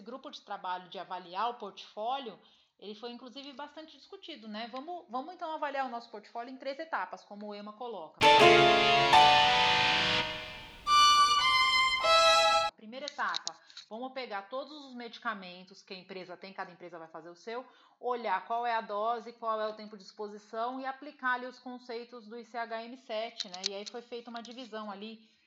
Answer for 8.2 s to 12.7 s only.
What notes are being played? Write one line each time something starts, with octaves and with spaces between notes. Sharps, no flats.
D#3 A4 D5
C#3 A3 F4 G#4 D#5 F5
D#4 B4 D5 F#5 A5 D6
D6 F#6
C6
E5 G#5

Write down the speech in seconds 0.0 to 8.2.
grupo de trabalho de avaliar o portfólio, ele foi inclusive bastante discutido, né? Vamos, vamos então avaliar o nosso portfólio em três etapas, como o EMA coloca.